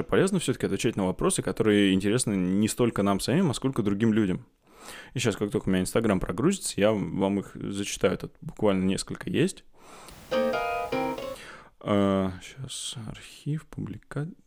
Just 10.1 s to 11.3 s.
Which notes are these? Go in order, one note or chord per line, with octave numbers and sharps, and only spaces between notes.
A3 A#3 D#4 C5 G5
A#4 B4 D#5 F5 G#5
D#3 E3 C4 A#4
C4 C#5